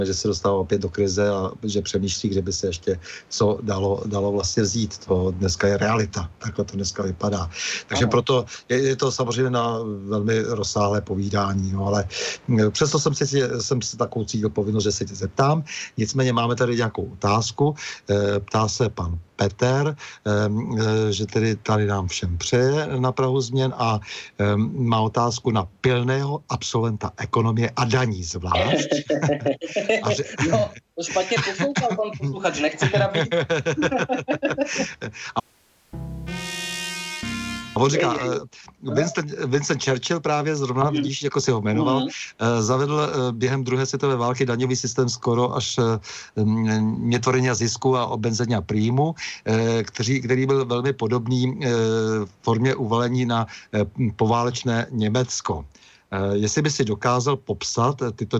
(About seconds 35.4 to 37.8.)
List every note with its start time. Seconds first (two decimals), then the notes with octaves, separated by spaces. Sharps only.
35.93 C2 E3
36.28 F3 F#3 D#4
37.23 C2 G2 A#3 F4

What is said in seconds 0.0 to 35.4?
že se dostává opět do krize a že přemýšlí, kde by se ještě co dalo, dalo vlastně vzít. To dneska je realita. Takhle to dneska vypadá. Takže ano. proto je, je to samozřejmě na velmi rozsáhlé povídání, no, ale eh, přesto jsem si, jsem si takovou cítil povinnost, že se tě zeptám. Nicméně máme tady nějakou otázku. Ptá se pan Peter, eh, že tedy tady nám všem přeje na Prahu změn a má otázku na pilného absolventa ekonomie a daní zvlášť. a že... no, to špatně poslouchal pan posluchač, nechci teda být. a